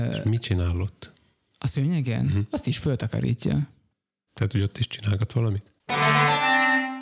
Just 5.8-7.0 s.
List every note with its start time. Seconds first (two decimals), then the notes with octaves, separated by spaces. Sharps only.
5.90 D3 B3
6.02 A3
6.15 B3
6.28 D4
6.40 C4